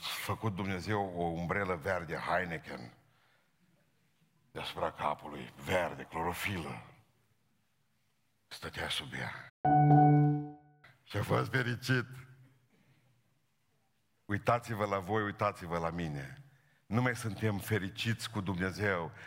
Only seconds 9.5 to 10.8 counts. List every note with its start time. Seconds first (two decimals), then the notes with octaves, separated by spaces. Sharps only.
9.65 D3 F#5
9.90 D3 F#5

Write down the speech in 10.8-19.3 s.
și a fost fericit. Uitați-vă la voi, uitați-vă la mine. Nu mai suntem fericiți cu Dumnezeu.